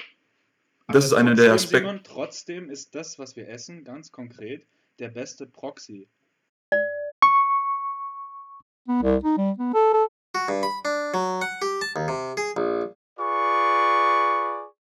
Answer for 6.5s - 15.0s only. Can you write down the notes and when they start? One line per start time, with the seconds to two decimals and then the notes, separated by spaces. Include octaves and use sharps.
6.72 D5
7.22 C#6
8.88 B3
9.02 C2
9.24 D#4
9.38 G3
9.58 B3
9.74 A4
9.94 A4
10.35 F#4
10.48 G2
10.63 B5
10.85 D4
11.14 F#3
11.42 F#5
11.62 G4
11.81 A5
11.96 D#2
12.08 C3
12.37 G#4
12.57 A#1
13.18 F4 G#4 B4 D5 C#6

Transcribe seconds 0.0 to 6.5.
das ist einer der trotzdem, Aspekte. Trotzdem ist das, was wir essen, ganz konkret der beste Proxy,